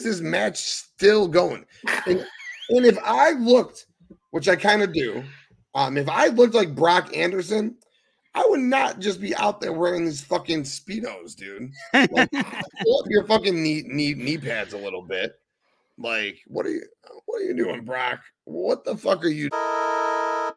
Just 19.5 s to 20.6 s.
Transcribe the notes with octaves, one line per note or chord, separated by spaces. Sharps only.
E4 A4 A#4 D#5